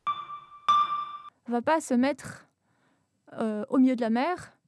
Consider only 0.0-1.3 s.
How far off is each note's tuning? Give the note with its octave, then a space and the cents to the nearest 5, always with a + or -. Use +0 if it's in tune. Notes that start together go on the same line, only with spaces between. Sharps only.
D6 -5
D6 +5